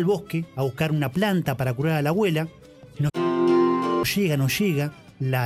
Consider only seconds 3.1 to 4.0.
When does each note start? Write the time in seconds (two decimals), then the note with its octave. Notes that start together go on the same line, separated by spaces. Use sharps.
3.14 C3 F3 C4
3.47 C4 F4 A#4
3.82 A#3 F4 A4 D5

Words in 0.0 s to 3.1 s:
bosque a buscar una planta para curar a la abuela, no